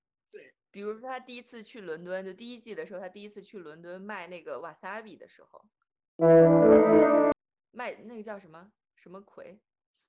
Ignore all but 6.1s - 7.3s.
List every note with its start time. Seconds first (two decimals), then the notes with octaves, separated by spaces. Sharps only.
6.21 E3 E4
6.41 D4
6.62 A3 D4
6.72 D#4
6.82 E4
6.92 D#4
7.02 D4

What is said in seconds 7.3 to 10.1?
卖那个叫什么什么葵，